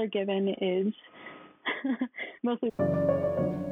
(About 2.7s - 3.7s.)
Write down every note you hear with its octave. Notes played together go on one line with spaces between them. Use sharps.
F#2 C#3 E3 D5
D5
C#5
D5
F2 D3 F#3 C#5